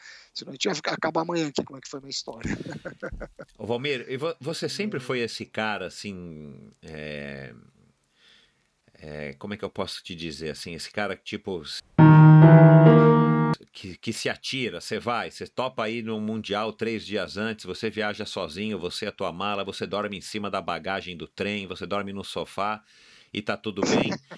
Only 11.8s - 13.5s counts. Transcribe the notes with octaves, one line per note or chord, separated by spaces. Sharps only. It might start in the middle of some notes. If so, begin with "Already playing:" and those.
D#3
E3
A#3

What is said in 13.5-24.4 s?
que, que se atira, você vai, você topa aí no mundial três dias antes, você viaja sozinho, você a tua mala, você dorme em cima da bagagem do trem, você dorme no sofá e tá tudo bem?